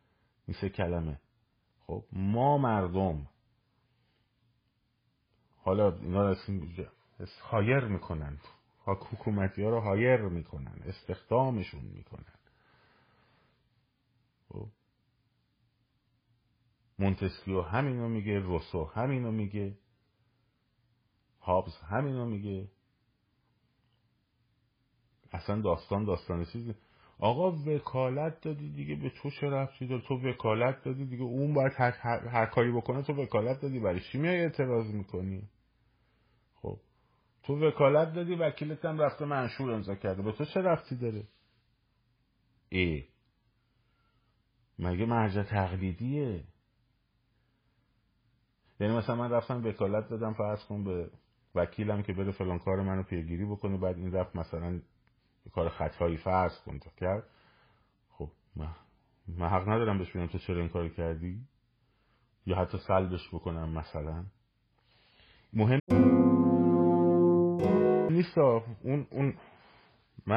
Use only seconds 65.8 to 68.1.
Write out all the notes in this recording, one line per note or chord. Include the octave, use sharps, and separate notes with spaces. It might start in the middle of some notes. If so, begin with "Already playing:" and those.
G#2 F3 B3 C4
D#3 G#3 F#4 B4